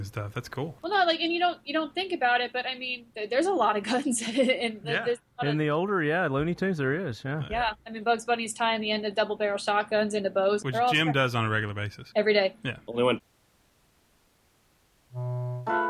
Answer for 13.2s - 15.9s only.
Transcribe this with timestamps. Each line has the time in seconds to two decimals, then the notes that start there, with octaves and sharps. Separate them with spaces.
15.13 B2
15.67 A3 F4 B4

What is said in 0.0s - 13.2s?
and stuff. That's cool. Well, no, like, and you don't you don't think about it, but I mean, there's a lot of guns in Yeah. there's a lot In of- the older, yeah, Looney Tunes, there is, yeah. yeah. I mean, Bugs Bunny's tying the end of double barrel shotguns into bows, Which They're Jim set does on a regular basis. every day. Yeah. Only one